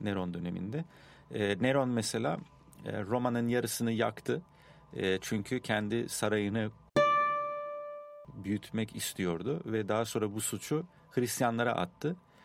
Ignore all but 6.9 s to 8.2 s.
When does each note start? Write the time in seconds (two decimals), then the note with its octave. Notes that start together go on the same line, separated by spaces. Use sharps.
6.96 D5